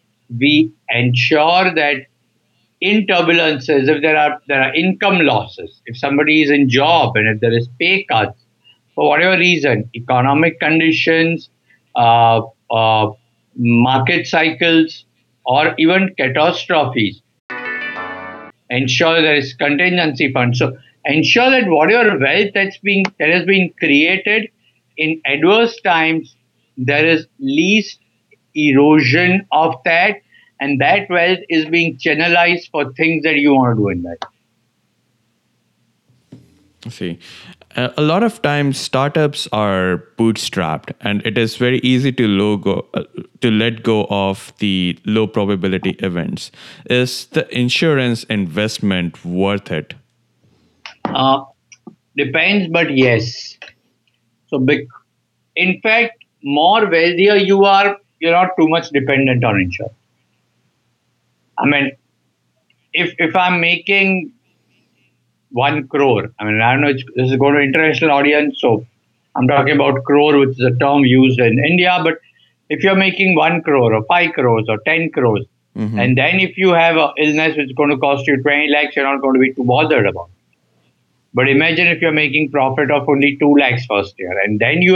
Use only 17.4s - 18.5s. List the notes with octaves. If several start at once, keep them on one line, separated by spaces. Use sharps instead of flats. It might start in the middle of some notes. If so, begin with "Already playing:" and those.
B2 B3 D4 F#4
B4
A4
D5
F#2 D3 A3 D4